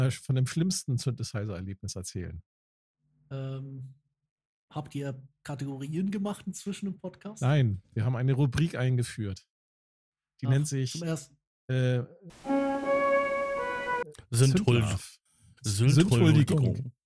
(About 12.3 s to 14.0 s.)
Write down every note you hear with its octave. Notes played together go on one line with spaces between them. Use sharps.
C#4
C#5
B4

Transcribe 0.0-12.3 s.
der, von dem schlimmsten Synthesizer-Erlebnis erzählen. Ähm, habt ihr Kategorien gemacht inzwischen im Podcast? Nein, wir haben eine Rubrik eingeführt. Die Ach, nennt sich äh,